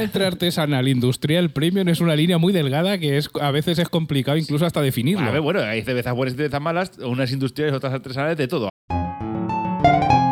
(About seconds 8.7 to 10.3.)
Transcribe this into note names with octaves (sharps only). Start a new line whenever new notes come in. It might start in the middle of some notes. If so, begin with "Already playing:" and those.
F2 G#5
C#3
A2
F#3
A2 A5
F#3
D3 F5
F3 F#5
G5
C3 G#5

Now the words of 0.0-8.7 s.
entre artesanal e industrial premium es una línea muy delgada que es a veces es complicado incluso hasta definirlo. A ver, bueno, hay cervezas buenas y cervezas malas, unas industriales, otras artesanales, de todo